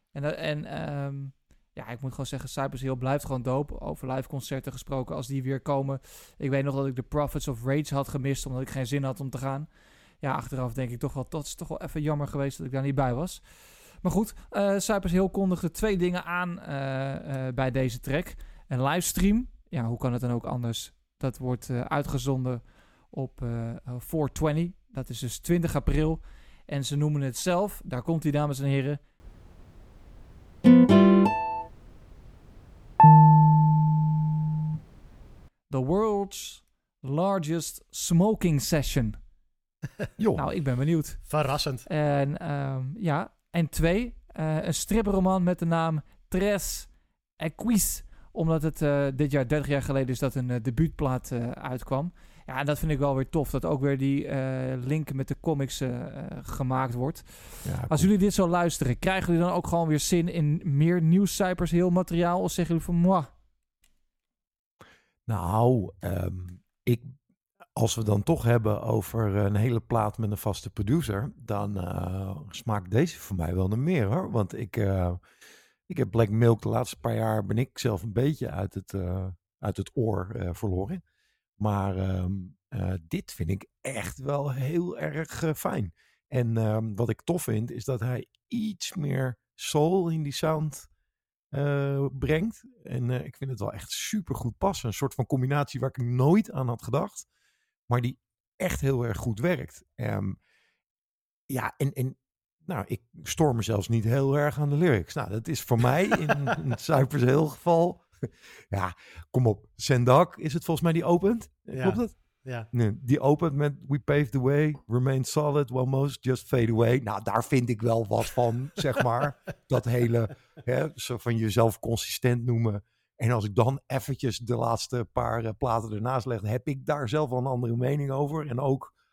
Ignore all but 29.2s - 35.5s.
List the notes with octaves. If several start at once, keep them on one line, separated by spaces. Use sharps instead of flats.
F3 B3
G3 E4 F4 B4
A5
D#3 A5